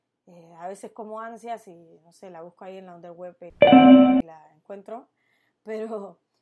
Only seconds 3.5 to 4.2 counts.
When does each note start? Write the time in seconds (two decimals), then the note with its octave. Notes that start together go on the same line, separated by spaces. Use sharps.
3.62 D5
3.67 F#5
3.72 C4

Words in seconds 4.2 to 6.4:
la encuentro. Pero